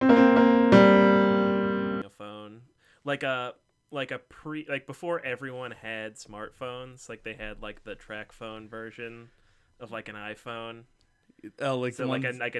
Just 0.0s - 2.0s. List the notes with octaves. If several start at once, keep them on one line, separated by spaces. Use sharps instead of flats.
C4
A#3
C4
A#3
G3